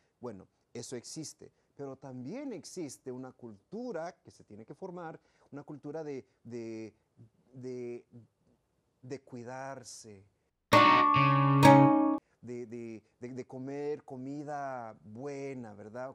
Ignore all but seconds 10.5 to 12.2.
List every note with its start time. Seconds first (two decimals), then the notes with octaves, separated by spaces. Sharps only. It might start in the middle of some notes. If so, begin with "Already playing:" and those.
10.73 D4 D#4 F#4 C#6 D6
11.16 C#3
11.63 C#4 D#4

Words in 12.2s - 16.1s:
de, comer comida buena, ¿verdad?